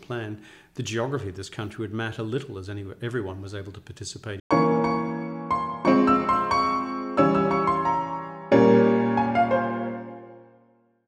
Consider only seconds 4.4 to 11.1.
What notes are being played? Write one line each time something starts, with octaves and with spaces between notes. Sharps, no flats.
E3 A#3 C#4 C#6
C#6
C6
F3 G#3 C4 C#6
E6
C6
C#6
E3 G3 C#4 E6
E6
C#6
C6
A#5
A#2 G3 A#3 C#4
G#5
F5
C5